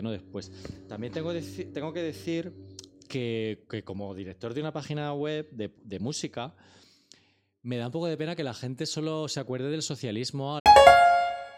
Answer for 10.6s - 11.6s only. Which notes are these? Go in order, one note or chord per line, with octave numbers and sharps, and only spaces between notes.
G#5
C#5
F5